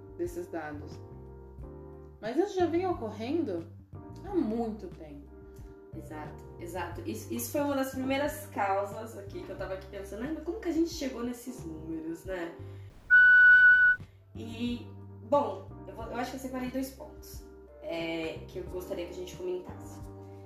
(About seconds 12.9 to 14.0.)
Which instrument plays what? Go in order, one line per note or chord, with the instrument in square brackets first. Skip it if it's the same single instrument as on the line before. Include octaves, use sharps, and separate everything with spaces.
[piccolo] F#6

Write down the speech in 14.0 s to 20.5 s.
E, bom, eu, vou, eu acho que eu separei dois pontos é, que eu gostaria que a gente comentasse.